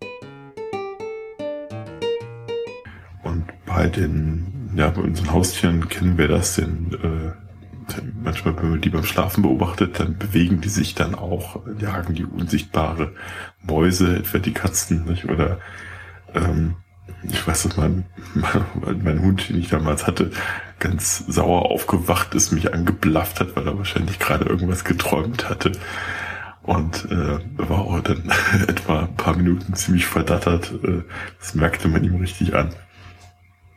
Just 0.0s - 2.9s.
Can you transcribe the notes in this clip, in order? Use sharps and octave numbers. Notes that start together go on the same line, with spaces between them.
B4
C#3
A4
G4
A4
D4
A2
D#2
A#4
A#2
A#4
B4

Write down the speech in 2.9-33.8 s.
Und bei den, ja, bei unseren Haustieren kennen wir das, den äh, manchmal, wenn man die beim Schlafen beobachtet, dann bewegen die sich dann auch, jagen die unsichtbare Mäuse, etwa die Katzen, nicht? oder ähm, ich weiß, dass mein, mein, Hund, den ich damals hatte, ganz sauer aufgewacht ist, mich angeblafft hat, weil er wahrscheinlich gerade irgendwas geträumt hatte. Und äh, war auch dann etwa ein paar Minuten ziemlich verdattert. Äh, das merkte man ihm richtig an.